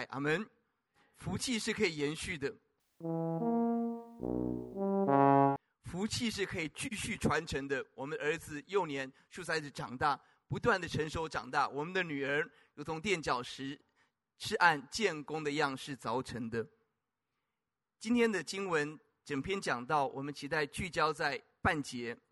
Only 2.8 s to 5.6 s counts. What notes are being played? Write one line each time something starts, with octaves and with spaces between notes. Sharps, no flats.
E3
A#3
B1
G3
C#3